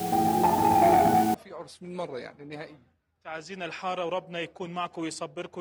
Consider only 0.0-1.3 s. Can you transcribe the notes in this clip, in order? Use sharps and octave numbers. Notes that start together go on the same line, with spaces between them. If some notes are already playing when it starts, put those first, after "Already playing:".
Already playing: A2 F3 F#5 G5
A2 G5
G#5
F3
A5
A2 G#5
G5
F3 F5
F#5
A2